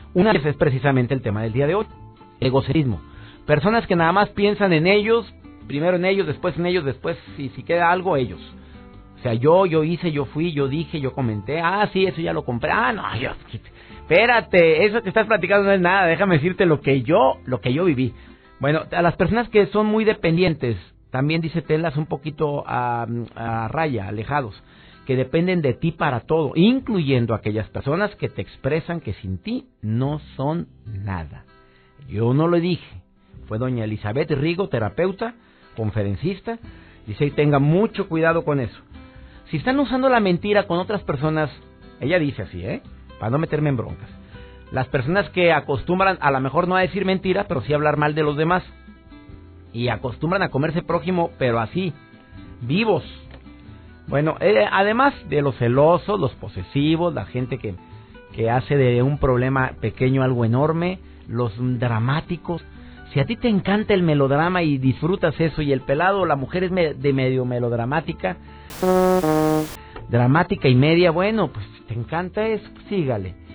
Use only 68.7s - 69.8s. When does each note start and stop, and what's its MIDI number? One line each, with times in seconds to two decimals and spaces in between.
68.82 69.22 54
69.23 69.60 51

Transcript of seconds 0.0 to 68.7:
Una vez es precisamente el tema del día de hoy, egocentrismo. Personas que nada más piensan en ellos, primero en ellos, después en ellos, después si, si queda algo, ellos. O sea, yo, yo hice, yo fui, yo dije, yo comenté, ah, sí, eso ya lo compré, ah, no, yo, espérate, eso que estás platicando no es nada, déjame decirte lo que yo, lo que yo viví. Bueno, a las personas que son muy dependientes, también dice telas un poquito a, a raya, alejados, que dependen de ti para todo, incluyendo aquellas personas que te expresan que sin ti no son nada. Yo no lo dije, fue doña Elizabeth Rigo, terapeuta, conferencista, dice, tenga mucho cuidado con eso. Si están usando la mentira con otras personas, ella dice así, ¿eh? Para no meterme en broncas. Las personas que acostumbran a lo mejor no a decir mentira, pero sí a hablar mal de los demás. Y acostumbran a comerse prójimo, pero así, vivos. Bueno, eh, además de los celosos, los posesivos, la gente que, que hace de un problema pequeño algo enorme, los dramáticos. Si a ti te encanta el melodrama y disfrutas eso y el pelado, la mujer es de medio melodramática,